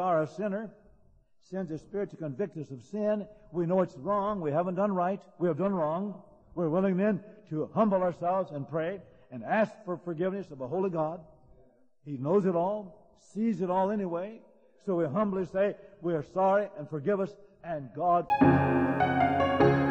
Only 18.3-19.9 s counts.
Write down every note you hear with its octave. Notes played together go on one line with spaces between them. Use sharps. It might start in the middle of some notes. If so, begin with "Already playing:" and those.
Already playing: G#5
F#1 F2 C#3 F3
F#5
F5
C#5
C#2 C#3 F3 G#4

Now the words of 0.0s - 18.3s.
are a sinner, sends His Spirit to convict us of sin. We know it's wrong. We haven't done right. We have done wrong. We're willing then to humble ourselves and pray and ask for forgiveness of a holy God. He knows it all, sees it all anyway, So we humbly say, we are sorry and forgive us, and God,